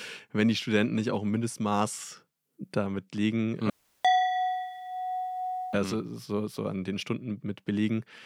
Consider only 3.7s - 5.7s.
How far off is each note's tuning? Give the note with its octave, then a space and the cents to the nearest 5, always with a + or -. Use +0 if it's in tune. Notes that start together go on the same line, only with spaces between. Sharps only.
F#5 -5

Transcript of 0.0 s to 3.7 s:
wenn die Studenten nicht auch ein Mindestmaß damit legen, mhm.